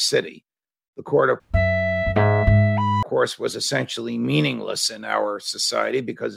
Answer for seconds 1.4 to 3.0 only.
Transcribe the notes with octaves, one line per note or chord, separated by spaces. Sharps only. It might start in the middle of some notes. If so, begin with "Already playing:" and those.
F#2 E5
F#2
G#2 E5
G#2
B5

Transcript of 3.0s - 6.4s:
course, was essentially meaningless in our society because